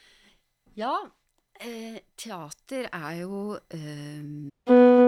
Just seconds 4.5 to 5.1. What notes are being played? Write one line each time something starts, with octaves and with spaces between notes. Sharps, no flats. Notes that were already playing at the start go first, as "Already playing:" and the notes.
B3